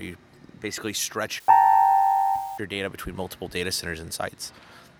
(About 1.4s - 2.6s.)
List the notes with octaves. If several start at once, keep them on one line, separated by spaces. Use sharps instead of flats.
G5 A5 A#5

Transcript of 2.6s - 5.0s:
your data between multiple data centers and sites.